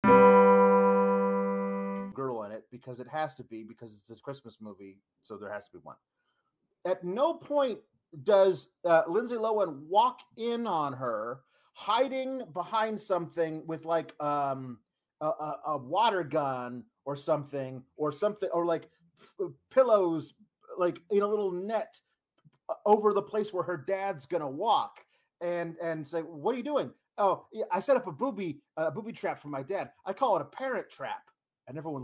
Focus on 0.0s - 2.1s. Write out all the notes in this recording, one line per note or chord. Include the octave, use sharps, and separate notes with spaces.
G3 B3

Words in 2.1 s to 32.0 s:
girl in it because it has to be because it's a christmas movie so there has to be one at no point does uh, lindsay lohan walk in on her hiding behind something with like um a, a, a water gun or something, or something, or like f- pillows, like in a little net uh, over the place where her dad's gonna walk, and and say, "What are you doing?" Oh, yeah, I set up a booby a booby trap for my dad. I call it a parent trap, and everyone